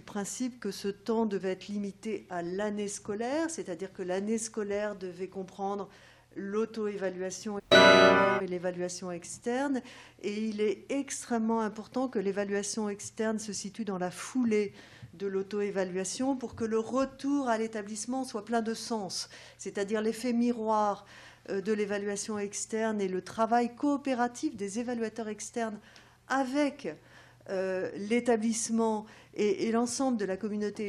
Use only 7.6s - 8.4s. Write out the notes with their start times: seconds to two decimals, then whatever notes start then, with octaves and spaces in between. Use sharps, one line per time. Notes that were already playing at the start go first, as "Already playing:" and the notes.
7.72 F#2 B2 G3 D5 E5 F#6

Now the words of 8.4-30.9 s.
et l'évaluation externe. Et il est extrêmement important que l'évaluation externe se situe dans la foulée de l'auto-évaluation pour que le retour à l'établissement soit plein de sens, c'est-à-dire l'effet miroir euh, de l'évaluation externe et le travail coopératif des évaluateurs externes avec euh, l'établissement et, l'ensemble de la communauté